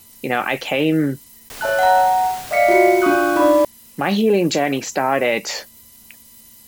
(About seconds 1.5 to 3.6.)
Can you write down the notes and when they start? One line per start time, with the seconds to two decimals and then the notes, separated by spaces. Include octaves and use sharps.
1.61 C#5 E5 A5 F#6
1.79 F#5 A#5
2.51 D5 D#5 F5 B6 C#7
2.68 F4 F#4 C#7
3.02 D4 F4 F5 C#6 D#6 F#6
3.36 D#4 D5 B5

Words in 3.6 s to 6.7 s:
My healing journey started